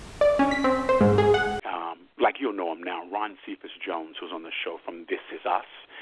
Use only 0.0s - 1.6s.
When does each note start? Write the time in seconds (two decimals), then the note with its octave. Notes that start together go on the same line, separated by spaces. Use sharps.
0.21 D5
0.39 C#4
0.51 B6
0.64 C4
0.89 C5
1.01 G#2
1.18 G#4
1.34 F#5